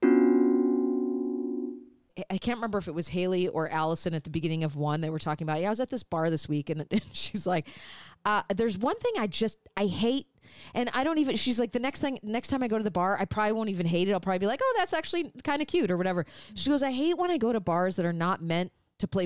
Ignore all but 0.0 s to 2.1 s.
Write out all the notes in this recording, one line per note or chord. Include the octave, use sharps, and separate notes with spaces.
B3 C#4 D4 F4 F#4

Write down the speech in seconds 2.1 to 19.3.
I can't remember if it was Haley or Alison at the beginning of one. They were talking about, yeah, I was at this bar this week, and, and she's like, uh, "There's one thing I just I hate and I don't even, she's like, the next thing, next time I go to the bar, I probably won't even hate it. I'll probably be like, oh, that's actually kind of cute or whatever. She goes, I hate when I go to bars that are not meant to play